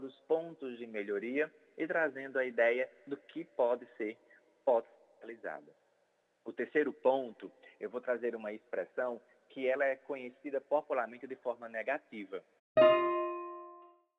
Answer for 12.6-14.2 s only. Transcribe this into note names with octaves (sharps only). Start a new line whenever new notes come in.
F4 D#5